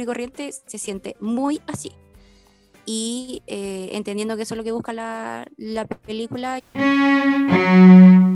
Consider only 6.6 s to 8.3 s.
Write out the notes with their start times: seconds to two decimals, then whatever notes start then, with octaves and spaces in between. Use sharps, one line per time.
6.77 C#4
7.50 F#3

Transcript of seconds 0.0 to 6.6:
y corriente, se siente muy así. Y eh, entendiendo que eso es lo que busca la, película,